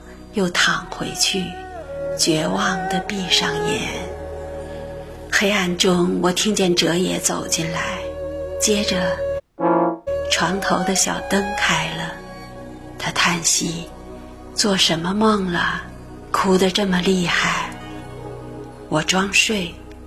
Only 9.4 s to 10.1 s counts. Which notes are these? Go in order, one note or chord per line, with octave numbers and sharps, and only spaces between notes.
F3 A#3 C#4 E4